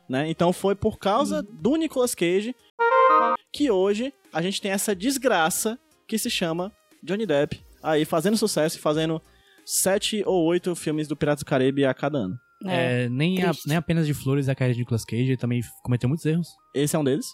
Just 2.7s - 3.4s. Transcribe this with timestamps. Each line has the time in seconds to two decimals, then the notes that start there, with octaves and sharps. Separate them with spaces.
2.80 A#4
2.91 C5
3.09 D#4
3.20 A#3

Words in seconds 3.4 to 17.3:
que hoje a gente tem essa desgraça que se chama Johnny Depp aí fazendo sucesso e fazendo sete ou oito filmes do Piratas do Caribe a cada ano. É. É, nem, a- nem apenas de flores a carreira de Nicolas Cage, ele também cometeu muitos erros. Esse é um deles.